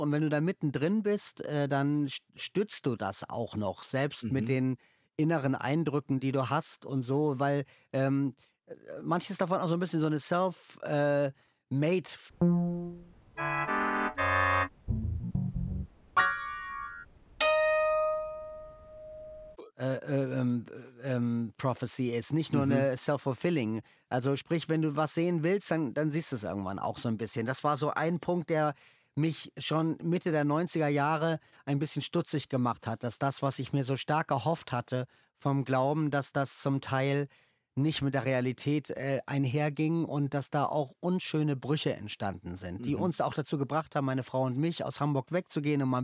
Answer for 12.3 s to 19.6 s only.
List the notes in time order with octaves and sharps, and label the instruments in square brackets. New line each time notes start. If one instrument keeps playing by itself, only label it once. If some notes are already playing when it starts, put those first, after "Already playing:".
[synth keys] F3
[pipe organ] D3 E4 E5 G#5
G#3 B3 D4 G4 A4
F#2 C5 C#5 D#5 A6
[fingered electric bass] B1 G2 B2 A3
A1 E2 A2
A#2 F3
A2 C#3 F#3
F1 A#1 C3 F3
C#2 F#2
[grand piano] C#6 D6 F6 F#6 G#6 A#6
[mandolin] D#5 A#5